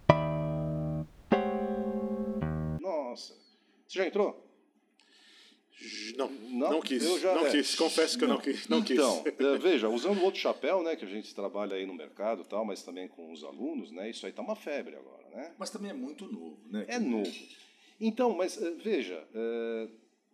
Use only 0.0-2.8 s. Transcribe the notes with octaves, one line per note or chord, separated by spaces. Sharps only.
D#2 D#3 D5 E5 B5
G#3 A3 G4 C5 C#5 F#5
D#2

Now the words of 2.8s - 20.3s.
Nossa, você já entrou? Não, Não, não, quis. eu já- não é. quis. Confesso que eu não quis. Não quis. Então, eh, veja, usando o outro chapéu, né, que a gente trabalha aí no mercado tal, mas também com os alunos, né, isso aí está uma febre agora, né? Mas também é muito novo, né? É novo. Então, mas eh, veja, eh,